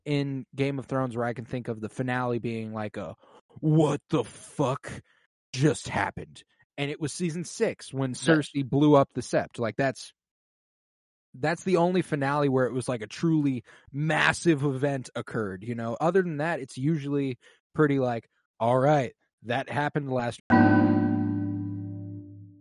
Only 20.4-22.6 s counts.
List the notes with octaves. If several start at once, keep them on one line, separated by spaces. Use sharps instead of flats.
G#2 F3 A#3 B3 D4 D#4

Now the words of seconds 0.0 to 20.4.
in Game of Thrones where I can think of the finale being like a what the fuck just happened. And it was season 6 when Cersei blew up the sept. Like that's that's the only finale where it was like a truly massive event occurred, you know. Other than that, it's usually pretty like all right, that happened last